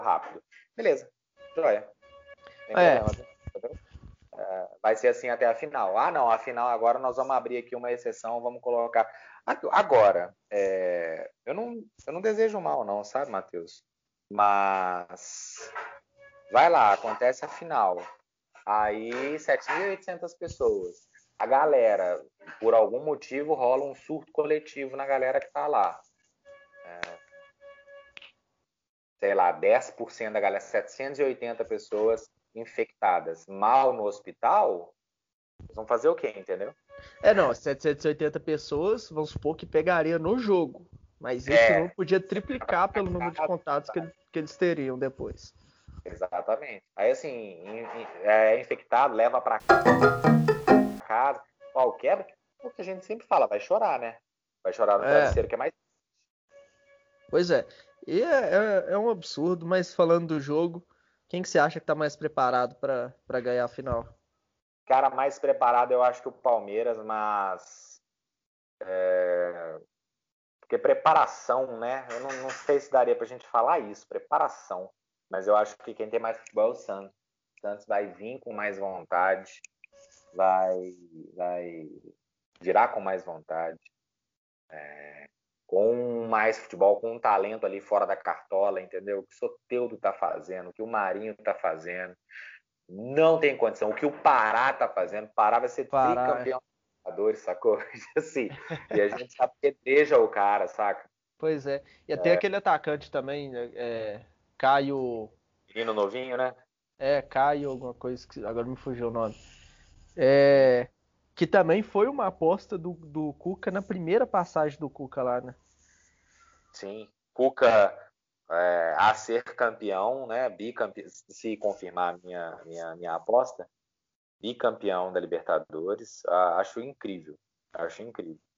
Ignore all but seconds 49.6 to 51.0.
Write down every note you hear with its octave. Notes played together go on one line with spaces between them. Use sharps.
F4 G4 C#5 E5 F5 G#5
F2 A2 B3 D5 A#5
B2 G#4 F5
D#3 A#3
A4
G#3 C4 F4 F#4